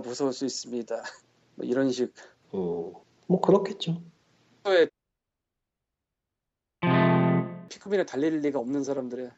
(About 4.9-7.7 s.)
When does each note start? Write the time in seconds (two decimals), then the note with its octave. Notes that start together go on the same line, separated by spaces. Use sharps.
6.83 F3
6.87 C3
6.90 G#3
6.94 A3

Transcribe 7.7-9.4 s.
피크민에 달릴 리가 없는 사람들의